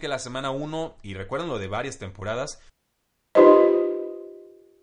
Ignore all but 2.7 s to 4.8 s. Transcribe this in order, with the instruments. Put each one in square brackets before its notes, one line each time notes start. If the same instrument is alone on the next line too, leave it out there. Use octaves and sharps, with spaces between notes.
[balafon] D#4 F4 G4 B4 C5 D#5